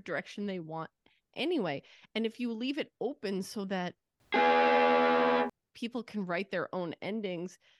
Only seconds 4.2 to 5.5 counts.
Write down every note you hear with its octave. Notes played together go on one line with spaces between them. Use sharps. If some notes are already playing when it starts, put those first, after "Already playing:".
B3 G#4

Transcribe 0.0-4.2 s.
direction they want anyway. And if you leave it open so that